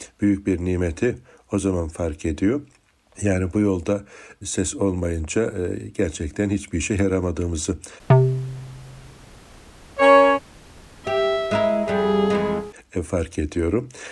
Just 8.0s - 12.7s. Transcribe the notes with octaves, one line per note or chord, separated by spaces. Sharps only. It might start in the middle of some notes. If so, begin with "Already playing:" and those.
C3
C#4 A#4 C#5
G4 E5
G#3 E4 A#4
F2 G3 G#4
F2 E3 G#3